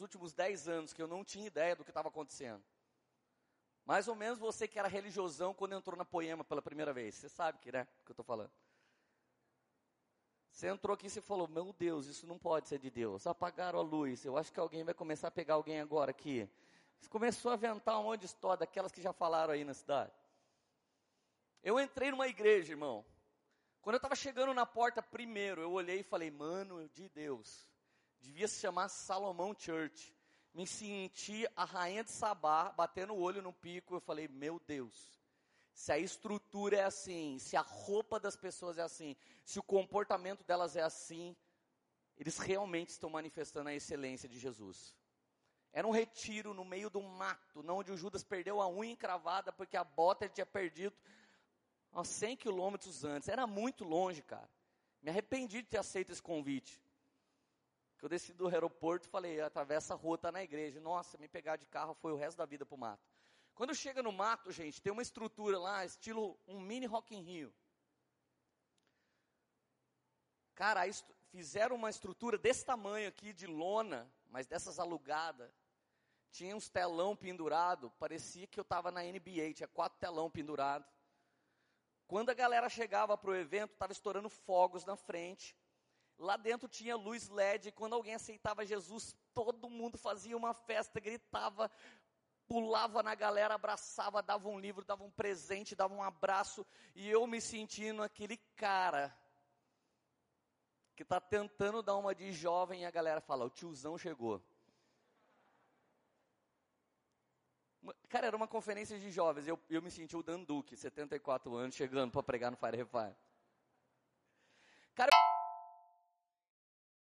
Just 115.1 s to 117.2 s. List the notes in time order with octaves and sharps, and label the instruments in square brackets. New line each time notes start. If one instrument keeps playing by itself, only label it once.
[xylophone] F5 F#5 A5 B5 C6 E6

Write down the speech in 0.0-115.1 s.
últimos dez anos que eu não tinha ideia do que estava acontecendo. Mais ou menos você que era religiosão quando entrou na poema pela primeira vez. Você sabe que, né, que eu estou falando. Você entrou aqui e você falou, meu Deus, isso não pode ser de Deus. Apagaram a luz, eu acho que alguém vai começar a pegar alguém agora aqui. Começou a aventar um monte de história daquelas que já falaram aí na cidade. Eu entrei numa igreja, irmão. Quando eu estava chegando na porta primeiro, eu olhei e falei, mano de Deus, devia se chamar Salomão Church. Me senti a rainha de Sabá, batendo o olho no pico, eu falei, meu Deus, se a estrutura é assim, se a roupa das pessoas é assim, se o comportamento delas é assim, eles realmente estão manifestando a excelência de Jesus. Era um retiro no meio do mato, onde o Judas perdeu a unha encravada porque a bota ele tinha perdido a 100 quilômetros antes. Era muito longe, cara. Me arrependi de ter aceito esse convite. Que eu desci do aeroporto e falei, atravessa a rua, tá na igreja. Nossa, me pegar de carro foi o resto da vida pro mato. Quando chega no mato, gente, tem uma estrutura lá, estilo um mini Rock in Rio. Cara, fizeram uma estrutura desse tamanho aqui, de lona, mas dessas alugadas tinha uns telão pendurado, parecia que eu estava na NBA, tinha quatro telão pendurado. Quando a galera chegava para o evento, estava estourando fogos na frente. Lá dentro tinha luz LED, quando alguém aceitava Jesus, todo mundo fazia uma festa, gritava, pulava na galera, abraçava, dava um livro, dava um presente, dava um abraço, e eu me sentindo aquele cara que está tentando dar uma de jovem e a galera fala: o tiozão chegou. Cara, era uma conferência de jovens. Eu, eu me senti o Dan Duque, 74 anos, chegando para pregar no Fire. Cara,